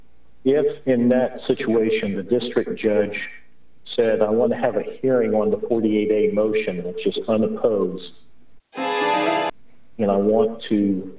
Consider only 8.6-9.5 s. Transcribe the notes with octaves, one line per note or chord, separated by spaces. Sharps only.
C4 G#4 B4 D5 F5 A5
D4
D#4
E4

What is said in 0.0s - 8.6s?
If in that situation the district judge said, I want to have a hearing on the 48A motion, which is unopposed,